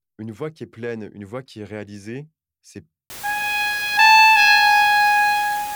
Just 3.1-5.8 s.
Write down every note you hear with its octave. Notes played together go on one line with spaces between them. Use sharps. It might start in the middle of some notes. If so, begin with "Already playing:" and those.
G#5
A5
G#5